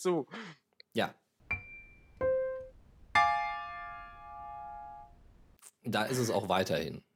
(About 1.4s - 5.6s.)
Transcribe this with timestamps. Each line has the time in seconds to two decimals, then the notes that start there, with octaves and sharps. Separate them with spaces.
1.51 D7
2.21 C5
3.15 F5 G#5 D6 A6 C7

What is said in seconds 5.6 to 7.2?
da ist es auch weiterhin.